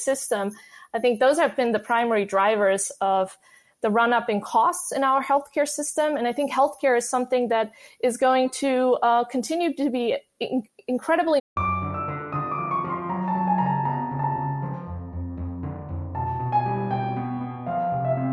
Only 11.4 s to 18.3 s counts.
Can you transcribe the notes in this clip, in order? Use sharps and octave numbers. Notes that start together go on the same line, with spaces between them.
F#2 D6
D3
E6
D3
D3 D#6
D6
F3
C#6
F3
C6
F#3 A#5
A5
F#3
G#5
C#3 A#5
A5
B3 A#5
C#3
A5
A#5
C#3
F3
F2
F2
F2
D3
F2
B2 A5
B2
G#5
G3
B2 G5
B3
B3
F3 F5
C3
E5
C4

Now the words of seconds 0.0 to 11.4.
system. I think those have been the primary drivers of the run up in costs in our healthcare system. And I think healthcare is something that is going to uh, continue to be in- incredibly